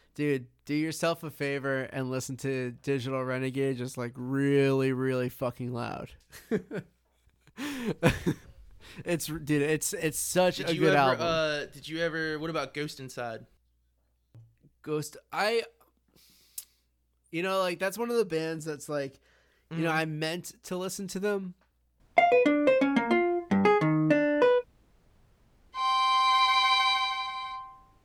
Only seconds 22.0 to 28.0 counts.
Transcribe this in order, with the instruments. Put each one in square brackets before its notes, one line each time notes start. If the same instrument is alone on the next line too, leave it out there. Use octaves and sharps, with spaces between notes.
[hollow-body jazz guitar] F5
B4
D4
C5
C#4
A#3
F4
G2
G#4
D#3
D4
B4
[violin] G5 C6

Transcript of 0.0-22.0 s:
dude, do yourself a favor and listen to Digital Renegade just like really, really fucking loud. it's dude, it's it's such Did a you good ever? album. Uh, did you ever? What about Ghost Inside? Ghost, I, you know, like that's one of the bands that's like, you know, Mhm. I meant to listen to them.